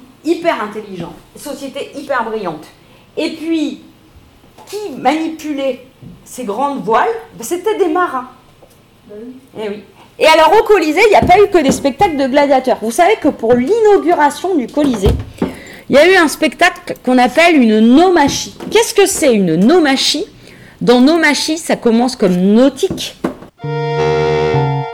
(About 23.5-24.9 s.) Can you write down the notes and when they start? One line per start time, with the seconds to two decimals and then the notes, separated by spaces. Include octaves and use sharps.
23.64 D3 A#4 F5
23.98 D#2
24.54 C#3 F#5 A5